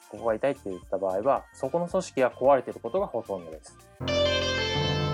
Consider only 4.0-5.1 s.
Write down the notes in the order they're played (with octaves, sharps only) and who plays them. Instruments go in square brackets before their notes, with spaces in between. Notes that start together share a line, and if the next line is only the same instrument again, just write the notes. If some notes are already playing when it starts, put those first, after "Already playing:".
Already playing: [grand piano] F1 F2 C3
[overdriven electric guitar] D5
C5
C5
A4
[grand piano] G1 F2 D3 F3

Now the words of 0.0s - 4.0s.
ここが痛いって言った場合は、そこの組織が壊れていることがほとんどです。